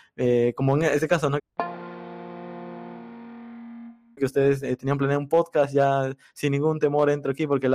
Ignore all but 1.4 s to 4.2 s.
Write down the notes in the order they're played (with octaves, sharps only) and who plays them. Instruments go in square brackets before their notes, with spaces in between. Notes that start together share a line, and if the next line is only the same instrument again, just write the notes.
[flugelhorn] F3 [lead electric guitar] A#3 F#4 [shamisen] F4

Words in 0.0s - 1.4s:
eh, como en ese caso, ¿no?